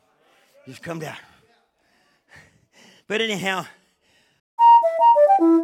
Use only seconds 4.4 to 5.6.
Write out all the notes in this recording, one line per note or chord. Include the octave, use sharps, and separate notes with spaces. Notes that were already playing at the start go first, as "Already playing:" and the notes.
A#5
E5
A#5
D5
G5
E4